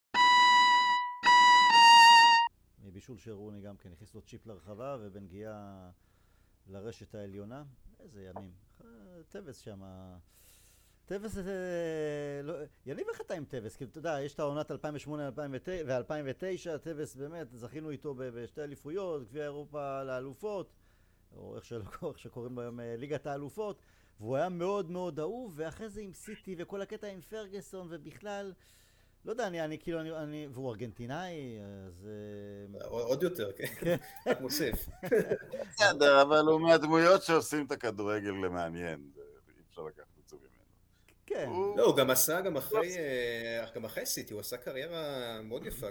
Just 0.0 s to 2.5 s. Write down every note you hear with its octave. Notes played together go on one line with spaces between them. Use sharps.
B5
B5
A#5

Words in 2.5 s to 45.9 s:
מבישול של רוני גם כן, הכניס לו צ'יפ לרחבה ובנגיעה לרשת העליונה. איזה ימים. טווס שם... טווס זה... לא... יניב איך אתה עם טווס? כי אתה יודע, יש את העונת 2008 ו-2009, טווס באמת, זכינו איתו בשתי אליפויות, גביע אירופה לאלופות, או איך, שלא, איך שקוראים לו היום אה, ליגת האלופות, והוא היה מאוד מאוד אהוב, ואחרי זה עם סיטי וכל הקטע עם פרגוסון ובכלל... לא יודע, אני, אני כאילו, אני, אני, והוא ארגנטינאי, אז... אה, עוד יותר, כן, כן. רק מוסיף. בסדר, אבל הוא מהדמויות שעושים את הכדורגל למעניין, אי אפשר לקחת את זה ממנו. כן. לא, הוא גם עשה, גם אחרי, אה, גם אחרי סיטי, הוא עשה קריירה מאוד יפה,